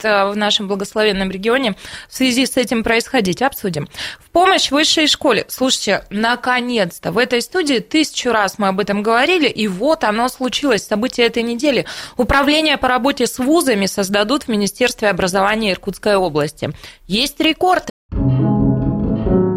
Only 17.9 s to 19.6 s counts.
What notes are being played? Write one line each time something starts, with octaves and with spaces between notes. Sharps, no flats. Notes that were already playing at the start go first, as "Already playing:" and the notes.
A2
F#2 C3
E3 G#3
C#3
F#2 C3
D#3
C#3 E3 G#3
F#3
A2 E3
C#3
D#3 F#3 C#4